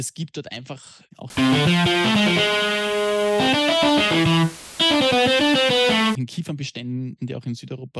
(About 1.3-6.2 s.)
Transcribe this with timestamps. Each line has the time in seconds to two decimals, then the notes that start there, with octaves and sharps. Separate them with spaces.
1.38 C3
1.52 D3
1.67 F3
1.86 F3
2.04 A3
2.16 G#3
2.26 F3
2.36 G#3
3.40 C4
3.54 D4
3.68 E4
3.83 D4
3.98 G#3
4.11 E3
4.26 E3
4.81 E4
4.91 D4
5.01 C4
5.12 B3
5.27 C4
5.41 D4
5.56 C4
5.71 B3
5.90 A3